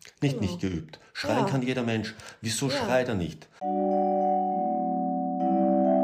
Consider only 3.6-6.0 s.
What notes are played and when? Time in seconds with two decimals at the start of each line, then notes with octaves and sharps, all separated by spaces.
3.61 G3 D4 F#4 D5 F#5
3.80 G5
3.91 D5 F#5
4.21 D5 F#5
4.51 F#3 A3 C4 E4
5.40 G3 C4 E4 D5 F#5
5.84 E5 G5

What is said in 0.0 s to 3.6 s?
Nicht genau. nicht geübt. Schreien ja. kann jeder Mensch. Wieso ja. schreit er nicht?